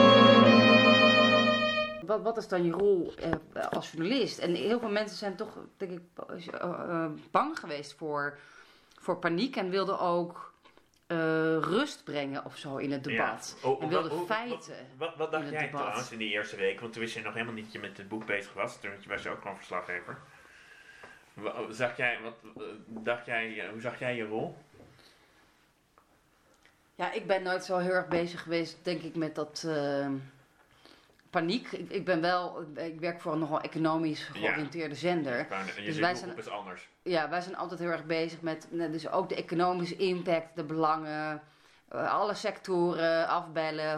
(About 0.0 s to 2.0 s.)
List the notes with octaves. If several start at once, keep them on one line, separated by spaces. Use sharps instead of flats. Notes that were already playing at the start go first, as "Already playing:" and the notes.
Already playing: A#2 G#3 C4 C#5
D#5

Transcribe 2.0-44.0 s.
wat, wat is dan je rol eh, als journalist? En heel veel mensen zijn toch, denk ik, eh, bang geweest voor, voor paniek en wilden ook eh, rust brengen of zo in het debat. Ja. Oh, en wat- wilden hoe- feiten. Wat, wat, wat dacht in het jij debat. trouwens in die eerste week? Want toen wist je nog helemaal niet dat je met het boek bezig was. Toen was je ook gewoon verslaggever. Zag jij, wat, dacht jij, eh, hoe zag jij je rol? Ja, ik ben nooit zo heel erg bezig geweest, denk ik, met dat eh, paniek. Ik, ik ben wel, ik werk voor een nogal economisch georiënteerde zender. En je Dus wij zijn- is anders. Ja, wij zijn altijd heel erg bezig met nou, dus ook de economische impact, de belangen, eh, alle sectoren afbellen.